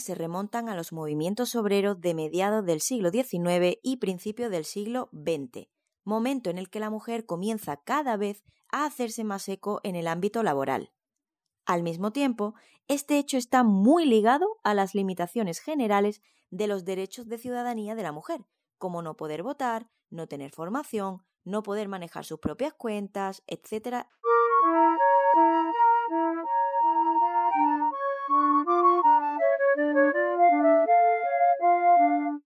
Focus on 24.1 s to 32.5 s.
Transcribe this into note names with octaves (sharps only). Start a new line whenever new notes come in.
A#4 D6
C#6
E4
A#5
C#5
E4
A#4
E4
C#5 A#5
E4
F4
D4 G5
A5
A#5
C#5 C#6
D4
F4 D6
C#6
D4 A#5
A5
C#5 E5
C#5
D4 D5
C#5
F4 D5
F5
D4
E5
A4 F5
C#5
F4 F5
D4